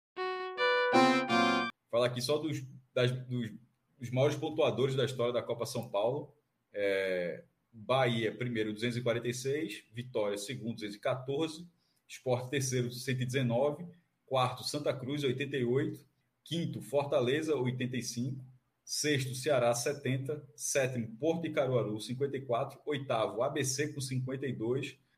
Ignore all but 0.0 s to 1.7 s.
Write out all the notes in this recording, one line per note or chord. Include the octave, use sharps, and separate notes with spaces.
F#4
B4 D5
C#3 B3 C4 F4 G5
A#2 F#3 B3 C4 F4 D6 G6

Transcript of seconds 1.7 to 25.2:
falar aqui só dos, das, dos, dos maiores pontuadores da história da Copa São Paulo. É, Bahia, primeiro, 246, Vitória, segundo, 214, Esporte, terceiro, 119, quarto, Santa Cruz, 88, quinto, Fortaleza, 85, sexto, Ceará, 70, sétimo, Porto e Caruaru, 54, oitavo, ABC com 52,